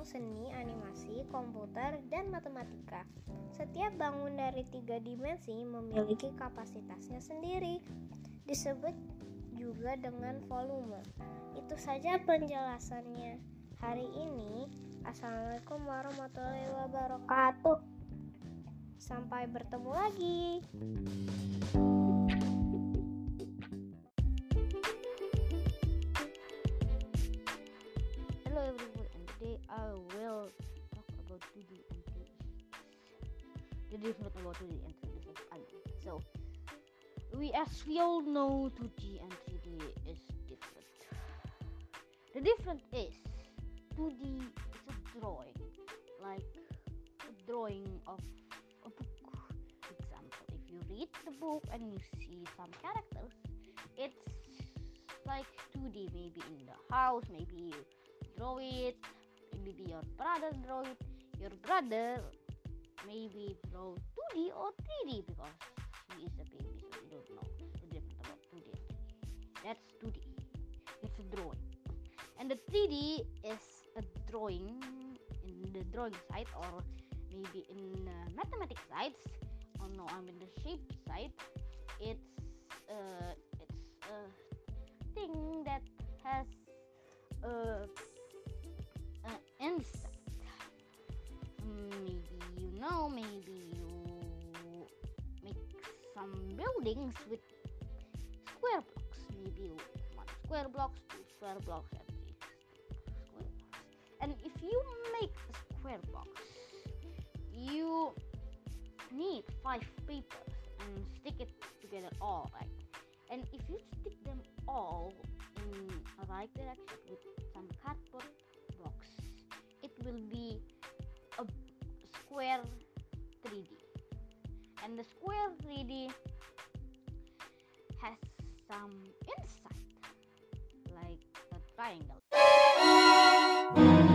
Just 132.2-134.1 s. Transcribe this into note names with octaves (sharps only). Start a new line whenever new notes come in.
C#5 D5 E5 G#5 C6
D#4 F#4 B5 F6
F#2 E3 F3 B3 D#4